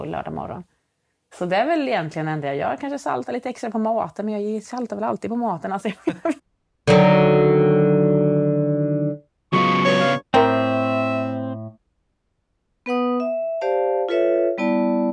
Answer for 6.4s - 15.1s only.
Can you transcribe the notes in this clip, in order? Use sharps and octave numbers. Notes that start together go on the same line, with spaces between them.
D3 D#3 F#3
C#3 F#3 G#3 B3 F4 C#6
G2 C#5
F5
A2 C4 A#4 C5 E5 G5
B3 B4 F#5 D#6
E5
G4 C5 D5 F5 A5
F4 A4 B4 C#5 E5
G3 B3 E4 D5 A5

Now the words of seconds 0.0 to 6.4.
lördag morgon. Så det är väl egentligen det enda jag gör. Kanske salta lite extra på maten, men jag saltar väl alltid på maten. Alltså, jag,